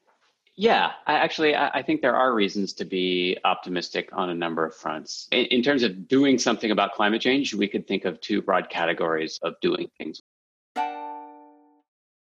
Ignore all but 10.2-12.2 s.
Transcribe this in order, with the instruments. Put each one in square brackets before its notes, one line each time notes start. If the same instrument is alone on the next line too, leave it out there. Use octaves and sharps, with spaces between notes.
[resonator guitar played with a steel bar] D4 A#4 D5 F#5 G5 A5